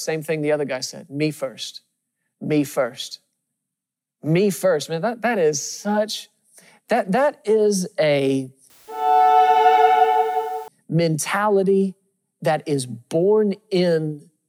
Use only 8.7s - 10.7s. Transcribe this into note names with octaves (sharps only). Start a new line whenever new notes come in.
A4 F#5